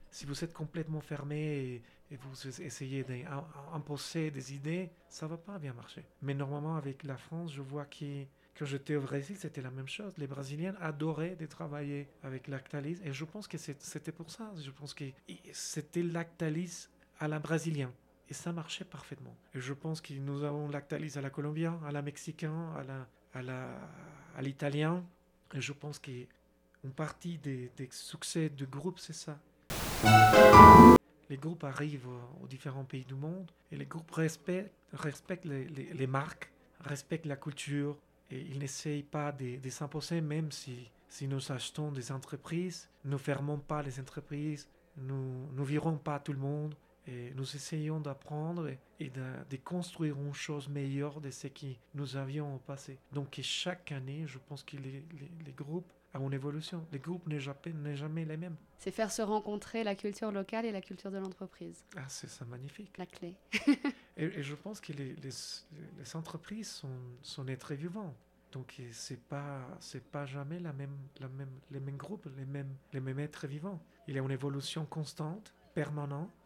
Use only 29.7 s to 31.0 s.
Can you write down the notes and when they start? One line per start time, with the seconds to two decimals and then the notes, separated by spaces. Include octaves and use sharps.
30.03 A2 F#5 E6
30.33 G#3 F#4 C5 E5
30.53 E2 G#2 A3 E4 G4 B5 D6
30.74 F3 B3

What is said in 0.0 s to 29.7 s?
Si vous êtes complètement fermé et, et vous essayez d'imposer des idées, ça va pas bien marcher. Mais normalement, avec la France, je vois que quand j'étais au Brésil, c'était la même chose. Les Brésiliens adoraient de travailler avec Lactalis et je pense que c'était pour ça. Je pense que c'était Lactalis à la brésilienne. Et ça marchait parfaitement. Et je pense que nous avons Lactalis à la colombienne, à la mexicain, à la, à la, à l'italien. Et je pense qu'une partie des, des succès de groupe, c'est ça.